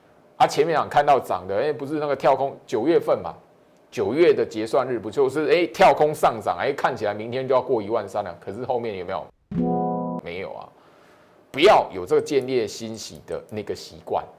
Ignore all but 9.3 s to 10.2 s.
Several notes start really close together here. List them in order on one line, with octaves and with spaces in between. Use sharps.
G#3 F3 B3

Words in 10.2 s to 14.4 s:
没有啊，不要有这个建立欣喜的那个习惯。